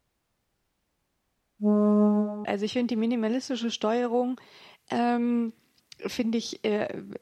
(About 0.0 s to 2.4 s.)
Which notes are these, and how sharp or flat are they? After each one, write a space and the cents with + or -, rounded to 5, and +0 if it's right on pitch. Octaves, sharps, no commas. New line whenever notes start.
G#3 +10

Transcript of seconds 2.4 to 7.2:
Also ich finde die minimalistische Steuerung ähm, finde ich äh,